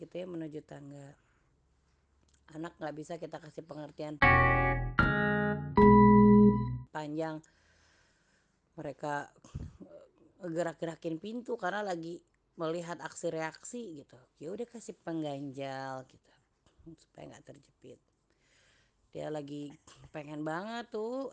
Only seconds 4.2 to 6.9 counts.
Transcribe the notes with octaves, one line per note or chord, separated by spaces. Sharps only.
E1 C#4 F#4 G4
F2 D3 G#3 F6
B1 C3 G#3 B5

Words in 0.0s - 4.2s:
gitu ya menuju tangga. Anak nggak bisa kita kasih pengertian